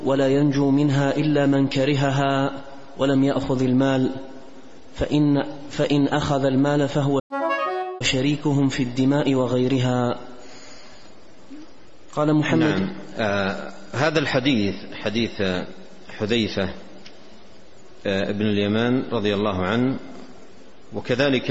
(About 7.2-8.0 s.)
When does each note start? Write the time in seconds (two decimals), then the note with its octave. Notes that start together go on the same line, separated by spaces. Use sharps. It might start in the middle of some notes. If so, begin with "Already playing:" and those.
7.32 C#4
7.41 E4
7.49 C#5
7.58 D#5
7.66 F#4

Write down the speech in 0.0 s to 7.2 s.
ولا ينجو منها إلا من كرهها ولم يأخذ المال. فإن, فإن أخذ المال فهو